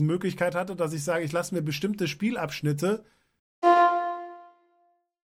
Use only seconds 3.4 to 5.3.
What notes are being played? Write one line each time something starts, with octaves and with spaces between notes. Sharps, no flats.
F4